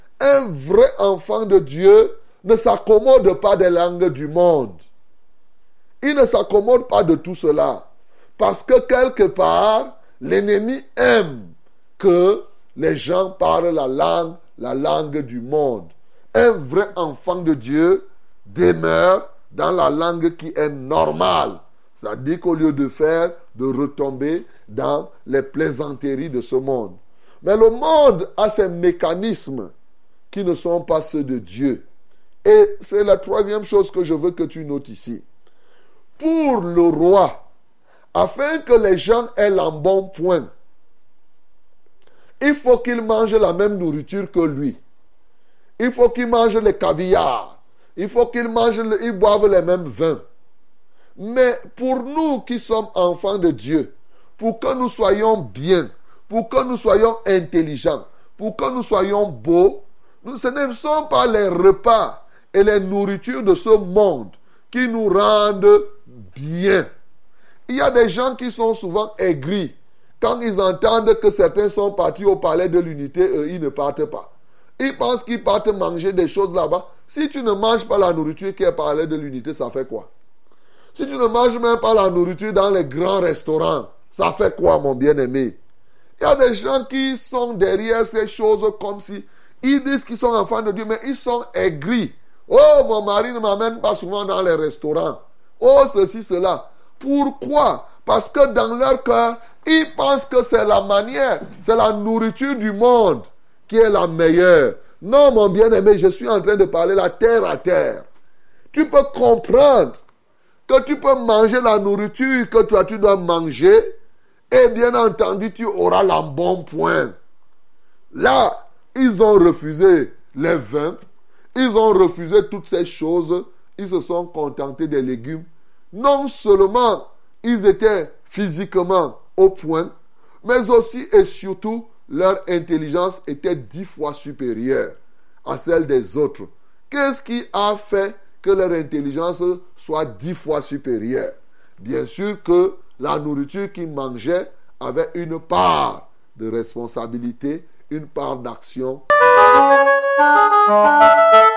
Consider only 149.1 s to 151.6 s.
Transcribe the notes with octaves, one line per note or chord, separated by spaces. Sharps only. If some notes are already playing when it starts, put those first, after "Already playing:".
Already playing: D5
B4
G#4
C#4
C#5
C#5
C#5
D4
G#4
G#4
G#3
D4
E5
E5
A4